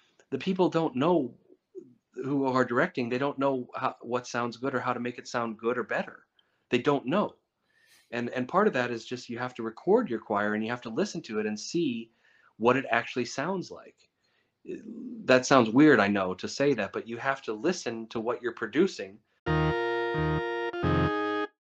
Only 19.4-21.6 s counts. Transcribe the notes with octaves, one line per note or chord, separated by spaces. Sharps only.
D#2 D#3 F4 A#4
D#2 D#3
F4
F2 C3 D#3 D#4 G#4